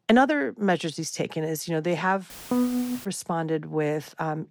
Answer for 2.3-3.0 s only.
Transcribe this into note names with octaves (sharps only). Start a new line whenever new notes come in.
B3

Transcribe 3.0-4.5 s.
responded with um,